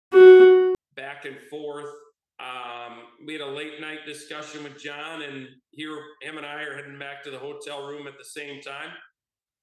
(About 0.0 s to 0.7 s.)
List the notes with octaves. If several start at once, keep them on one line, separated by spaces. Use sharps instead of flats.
F#4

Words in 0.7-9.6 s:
back and forth. Um, we had a late night discussion with John, and here him and I are heading back to the hotel room at the same time.